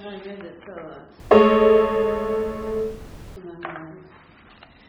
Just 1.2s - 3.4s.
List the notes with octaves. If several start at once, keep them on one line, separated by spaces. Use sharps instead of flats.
G#3 A3 A4 C#5 D#5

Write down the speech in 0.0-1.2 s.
I read it, so it's